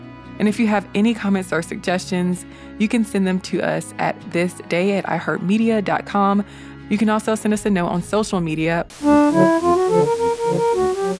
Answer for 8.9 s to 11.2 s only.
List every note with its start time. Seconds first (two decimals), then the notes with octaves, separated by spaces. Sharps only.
9.03 D2 D4
9.31 D3 F#3 E4
9.60 F2 F4
9.75 F#4
9.89 D3 F3 A4
10.04 A#4
10.17 F2 A#4
10.37 A#4
10.46 D3 F3
10.55 A#4
10.74 D2 F#4
10.94 G4
11.03 F#3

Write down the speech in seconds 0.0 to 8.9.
And if you have any comments or suggestions, you can send them to us at thisday at iheartmedia.com. You can also send us a note on social media.